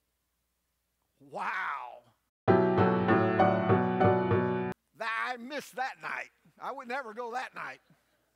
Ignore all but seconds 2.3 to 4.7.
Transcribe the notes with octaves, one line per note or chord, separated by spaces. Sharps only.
B2 F#3 E4 G4
B2 F#3 F#4 A4
A2 F#3
A2 F#3 D5 F#5
B2 F#3
B2 F#3 D5 F#5
B2 F#3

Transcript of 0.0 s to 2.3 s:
Wow.